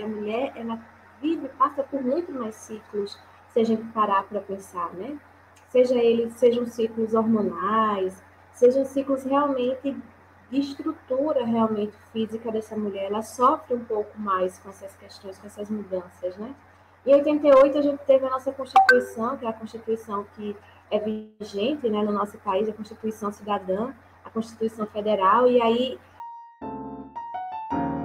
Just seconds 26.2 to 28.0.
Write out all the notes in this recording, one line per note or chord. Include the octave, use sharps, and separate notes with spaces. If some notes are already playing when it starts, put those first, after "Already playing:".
Already playing: A#5
C#2 C#3 A3 C4 A5
A#5
F#5
A5
D#2 C#3 F3 A#3 C#4 A#5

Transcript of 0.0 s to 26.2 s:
E a mulher, ela vive, passa por muito mais ciclos, se a gente parar para pensar, né? Seja eles, sejam ciclos hormonais, sejam ciclos realmente de estrutura realmente física dessa mulher. Ela sofre um pouco mais com essas questões, com essas mudanças, né? Em 88 a gente teve a nossa Constituição, que é a Constituição que é vigente né, no nosso país, a Constituição Cidadã, a Constituição Federal, e aí